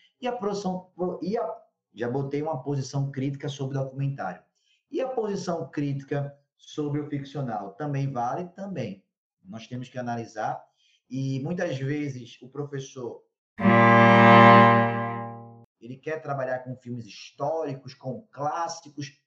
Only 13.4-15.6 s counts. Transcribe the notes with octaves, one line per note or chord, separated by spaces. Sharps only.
A#2 G3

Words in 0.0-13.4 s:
E a posição, e a, já botei uma posição crítica sobre o documentário. E a posição crítica sobre o ficcional também vale? Também. Nós temos que analisar. E muitas vezes o professor